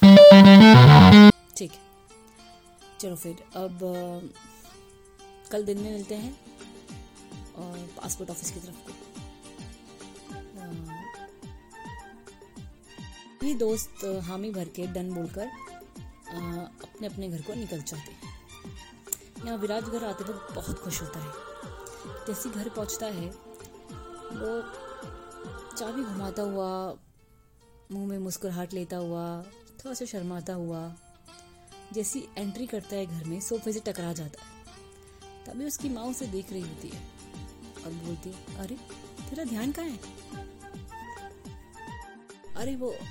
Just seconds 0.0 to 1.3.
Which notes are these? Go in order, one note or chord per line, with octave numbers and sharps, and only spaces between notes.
G3
D5
G3
G3
A3
B2
D2
F#2
G#3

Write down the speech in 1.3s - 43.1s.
ठीक है। चलो फिर, अब कल दिन में मिलते हैं और पासपोर्ट ऑफ़िस की तरफ़ को। भी दोस्त, हामी भर के डन बोलकर अपने अपने घर को निकल जाते हैं। यहाँ विराज घर आते वक्त बहुत खुश होता है। जैसे घर पहुँचता है वो चाबी घुमाता हुआ, मुँह में मुस्कुराहट लेता हुआ, थोड़ा सा शर्माता हुआ, जैसी एंट्री करता है घर में, सोफे से टकरा जाता है। तभी उसकी माँ उसे देख रही होती है और बोलती है, अरे, तेरा ध्यान कहाँ है? अरे वो,